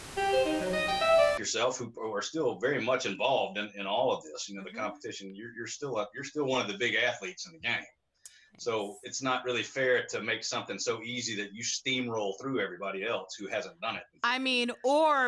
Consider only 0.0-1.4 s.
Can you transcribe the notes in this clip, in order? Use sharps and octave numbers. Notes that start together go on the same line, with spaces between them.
G4
C5
D#4
F#3
D#5
G5
E5
D5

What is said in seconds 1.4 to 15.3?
yourself who are still very much involved in, in all of this. You know, the mm-hmm. competition. You're you're still a, you're still one of the big athletes in the game. So it's not really fair to make something so easy that you steamroll through everybody else who hasn't done it. I mean, or